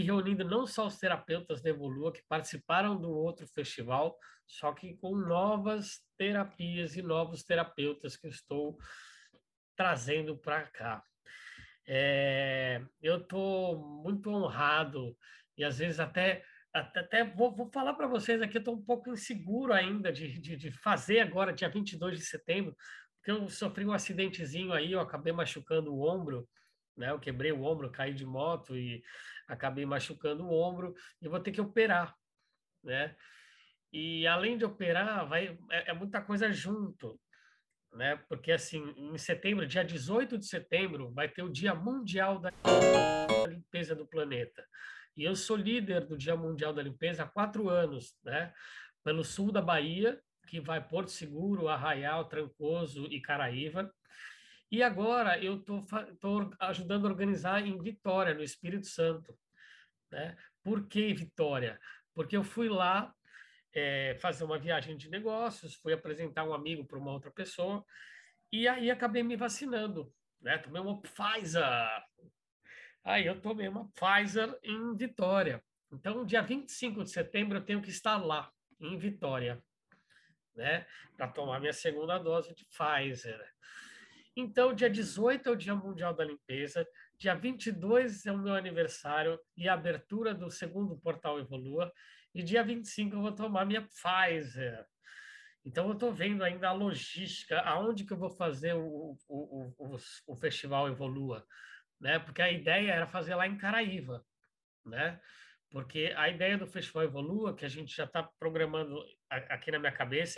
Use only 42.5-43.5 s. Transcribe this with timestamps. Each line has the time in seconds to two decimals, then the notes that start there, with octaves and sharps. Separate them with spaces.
42.65 B1 F#2 F3 A#4 D5
42.81 B1 C#5 E5
42.94 D#3 G#5
43.29 A2 C#6